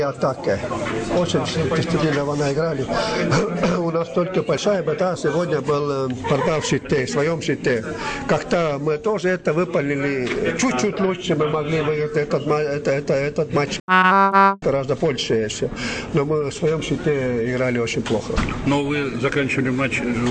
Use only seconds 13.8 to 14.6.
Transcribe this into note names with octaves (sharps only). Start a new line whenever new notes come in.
F#3
F#3
G3
G3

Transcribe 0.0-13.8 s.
атаки. Очень дисциплинированно играли. У нас только большая бета сегодня был борьба в щите, в своем щите. Как-то мы тоже это выполнили чуть-чуть лучше мы могли бы этот, это, это, этот матч